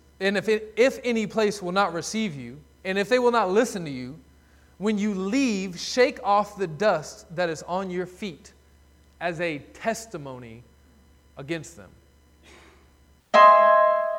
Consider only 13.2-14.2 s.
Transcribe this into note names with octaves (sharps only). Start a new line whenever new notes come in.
D#5 E5 G#5 C6